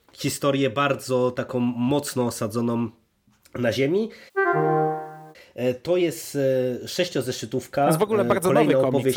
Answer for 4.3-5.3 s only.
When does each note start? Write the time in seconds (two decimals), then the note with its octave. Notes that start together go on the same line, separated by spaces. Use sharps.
4.37 G4
4.46 F4
4.54 D#3